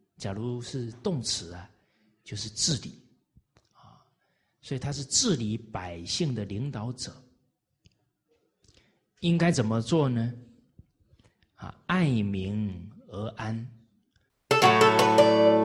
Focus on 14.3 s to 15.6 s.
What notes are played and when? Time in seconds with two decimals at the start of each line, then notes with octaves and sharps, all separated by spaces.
14.51 A4
14.62 A2 F#3 A3 F#4
14.81 A4
14.99 B4
15.18 D5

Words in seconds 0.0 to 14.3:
假如是动词啊，就是治理，啊，所以他是治理百姓的领导者，应该怎么做呢？啊，爱民而安，